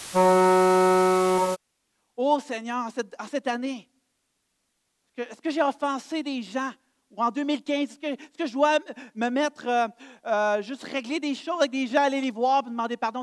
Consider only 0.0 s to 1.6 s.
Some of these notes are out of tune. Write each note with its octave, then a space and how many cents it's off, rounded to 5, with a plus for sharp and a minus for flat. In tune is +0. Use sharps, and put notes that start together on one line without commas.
F#3 +0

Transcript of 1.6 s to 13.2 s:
Oh Seigneur, en cette, année, est-ce que, j'ai offensé des gens? Ou en 2015, est-ce que, je dois me mettre, euh, euh, juste régler des choses avec des gens, aller les voir et demander pardon?